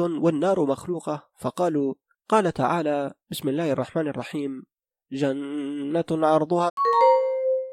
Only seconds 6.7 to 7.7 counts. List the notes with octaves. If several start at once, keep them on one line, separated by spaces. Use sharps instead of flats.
C#6
A#4
A#5
C5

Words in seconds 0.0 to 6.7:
والنار مخلوقة فقالوا قال تعالى بسم الله الرحمن الرحيم جنة عرضها